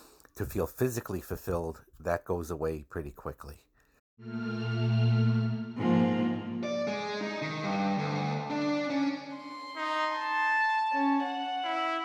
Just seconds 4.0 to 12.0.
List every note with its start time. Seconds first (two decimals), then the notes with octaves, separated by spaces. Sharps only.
4.17 A#2 A3 F6
5.77 G#2 F3 A#3
6.63 D5
6.87 G#3
7.20 D#4
7.42 D#3
7.63 G2
7.98 D2
8.51 D4
8.90 C#4
9.36 C6
9.76 D#4
10.11 A5
10.92 C#4
11.23 F#5
11.64 E4